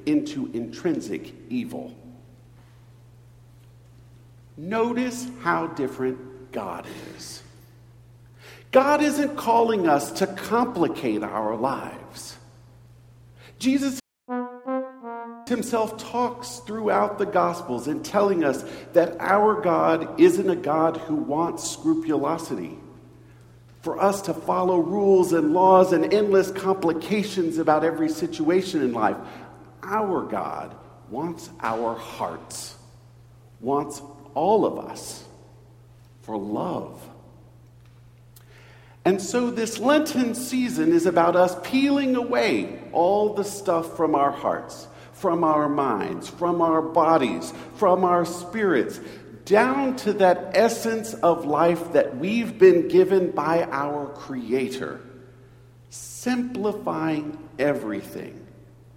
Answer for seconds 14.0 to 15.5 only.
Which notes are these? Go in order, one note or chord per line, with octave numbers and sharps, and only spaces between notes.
B3
C4
A#3